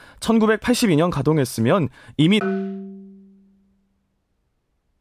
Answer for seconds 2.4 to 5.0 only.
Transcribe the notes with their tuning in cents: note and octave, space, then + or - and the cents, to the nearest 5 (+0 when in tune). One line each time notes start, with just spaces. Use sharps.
G3 +0 G4 -30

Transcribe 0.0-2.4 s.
1982년 가동했으면 이미